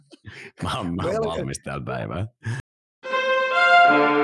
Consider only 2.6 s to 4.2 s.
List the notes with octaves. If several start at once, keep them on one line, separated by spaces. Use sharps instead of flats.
C5
F5
D3